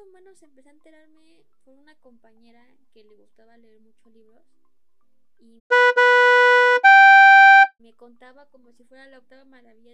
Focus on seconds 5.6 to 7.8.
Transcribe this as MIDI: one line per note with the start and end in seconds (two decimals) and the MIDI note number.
5.71 5.90 71
5.97 6.76 71
6.84 7.63 79